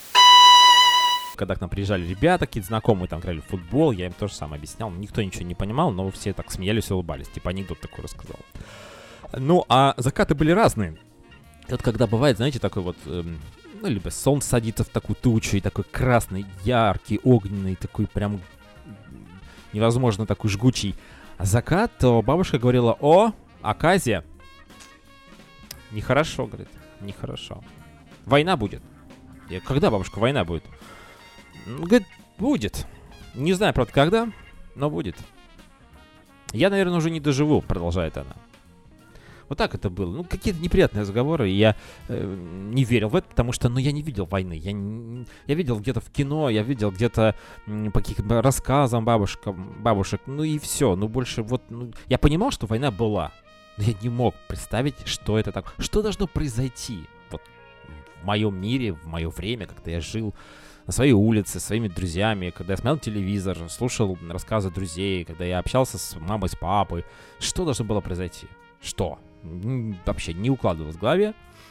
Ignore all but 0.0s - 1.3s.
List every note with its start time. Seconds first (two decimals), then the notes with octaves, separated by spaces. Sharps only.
0.15 B5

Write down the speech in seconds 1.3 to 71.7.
когда к нам приезжали ребята, какие-то знакомые там играли в футбол, я им тоже сам объяснял. Никто ничего не понимал, но все так смеялись и улыбались. Типа анекдот такой рассказал. Ну, а закаты были разные. Вот когда бывает, знаете, такой вот, эм, ну, либо солнце садится в такую тучу, и такой красный, яркий, огненный, такой прям невозможно такой жгучий закат, то бабушка говорила, о, Аказия. Нехорошо, говорит. Нехорошо. Война будет. Я, когда, бабушка, война будет? Говорит, будет. Не знаю, правда, когда, но будет. Я, наверное, уже не доживу, продолжает она. Вот так это было. Ну, какие-то неприятные разговоры, и я э, не верил в это, потому что, ну, я не видел войны. Я, я видел где-то в кино, я видел где-то э, по каким-то рассказам бабушкам, бабушек, ну и все. Ну, больше вот, ну, я понимал, что война была. Но я не мог представить, что это так. Что должно произойти вот в моем мире, в мое время, когда я жил на своей улице, своими друзьями, когда я смотрел телевизор, слушал рассказы друзей, когда я общался с мамой, с папой. Что должно было произойти? Что? Вообще не укладывалось в голове.